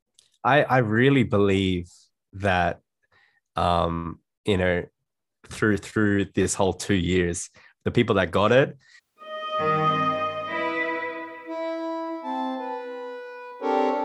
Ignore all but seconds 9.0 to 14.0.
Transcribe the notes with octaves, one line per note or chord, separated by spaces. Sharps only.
D#5
G2 D#3
C4
E4 B4
E4
C4 A5
B4
C4 D4 G4 A4 A#4 C#5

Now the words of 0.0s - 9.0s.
I I really believe that, um, you know, through through this whole two years, the people that got it